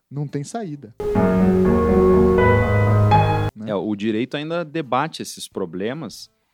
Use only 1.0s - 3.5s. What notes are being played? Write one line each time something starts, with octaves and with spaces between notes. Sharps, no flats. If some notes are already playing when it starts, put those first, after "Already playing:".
Already playing: G#4
F#2
F#3
D#2
F#3
D#2
G#2 B4
G#2
G#2
D#3 G#5